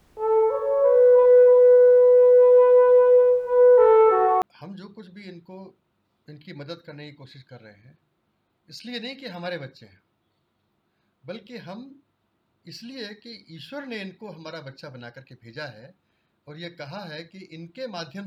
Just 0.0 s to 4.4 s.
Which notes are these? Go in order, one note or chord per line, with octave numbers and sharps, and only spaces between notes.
A4
C#5
B4
B4
B4
B4
A4
F#4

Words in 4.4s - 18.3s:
हम जो कुछ भी इनको, इनकी मदद करने की कोशिश कर रहे हैं, इसलिए नहीं कि हमारे बच्चे हैं, बल्कि हम इसलिए कि ईश्वर ने इनको हमारा बच्चा बना करके भेजा है और ये कहा है कि इनके माध्यम